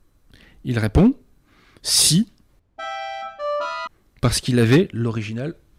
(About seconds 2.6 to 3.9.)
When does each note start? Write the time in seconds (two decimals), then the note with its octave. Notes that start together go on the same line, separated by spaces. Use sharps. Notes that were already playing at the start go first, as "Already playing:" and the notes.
2.79 E5 G5
3.39 D5
3.60 E5 B5 D#6 F6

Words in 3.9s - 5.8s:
parce qu'il avait l'original